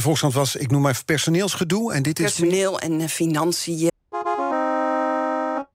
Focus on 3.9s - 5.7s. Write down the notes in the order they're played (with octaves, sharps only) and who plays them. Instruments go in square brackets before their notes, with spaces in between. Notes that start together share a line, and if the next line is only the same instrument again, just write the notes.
[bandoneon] F4 G#4
F4 G#4
C#4 F4
C4 D#4
C#4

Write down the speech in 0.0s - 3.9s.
Volkskrant was, ik noem maar even personeelsgedoe. En dit Personeel is... en financiën